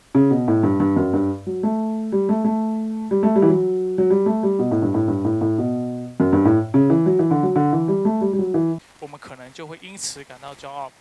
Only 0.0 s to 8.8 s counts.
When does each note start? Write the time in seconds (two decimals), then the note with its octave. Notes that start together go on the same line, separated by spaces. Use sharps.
0.15 C#3
0.31 B2
0.48 A2
0.63 G2
0.80 G2
0.96 F#2
1.14 G2
1.47 F#3
1.63 A3
2.12 G3
2.29 A3
2.44 A3
3.11 G3
3.23 A3
3.36 G3
3.42 E3
3.48 F#3
3.98 F#3
4.10 G3
4.26 A3
4.43 G3
4.59 B2
4.71 A2
4.82 G2
4.94 A2
5.08 G2
5.25 A2
5.41 A2
5.58 B2
6.20 F#2
6.33 G2
6.45 A2
6.74 C#3
6.90 E3
7.06 F#3
7.19 E3
7.31 D3
7.43 F#3
7.56 D3
7.72 E3
7.88 G3
8.05 A3
8.21 G3
8.33 G3
8.39 F#3
8.54 E3